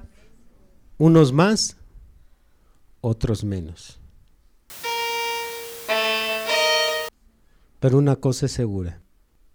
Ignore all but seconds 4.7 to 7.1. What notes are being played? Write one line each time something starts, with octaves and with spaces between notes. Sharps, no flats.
A#4
A3
A#4 D#5